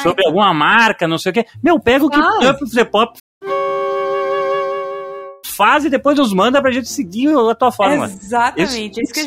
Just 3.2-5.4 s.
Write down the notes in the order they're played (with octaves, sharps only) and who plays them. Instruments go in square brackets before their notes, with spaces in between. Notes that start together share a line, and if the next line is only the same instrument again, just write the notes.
[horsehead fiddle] G4 C#5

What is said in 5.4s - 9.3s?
faz e depois nos manda pra gente seguir a tua forma. Exatamente, isso, isso que a